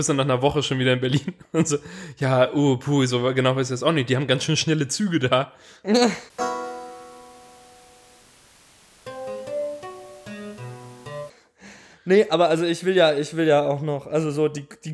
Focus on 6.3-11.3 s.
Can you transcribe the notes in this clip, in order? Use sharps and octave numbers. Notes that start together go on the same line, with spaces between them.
B3 E4 F#4 A#4
C4
G#3
D4
F#4
G#3
B2
D3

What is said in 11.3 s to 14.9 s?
Nee, aber also ich will ja, ich will ja auch noch, also so die, die